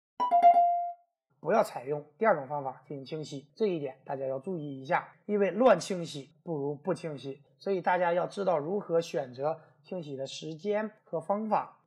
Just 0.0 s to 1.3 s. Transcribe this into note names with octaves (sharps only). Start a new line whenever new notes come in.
B5
F5
F5
F5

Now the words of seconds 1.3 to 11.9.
不要采用第二种方法进行清洗，这一点大家要注意一下，因为乱清洗不如不清洗，所以大家要知道如何选择清洗的时间和方法。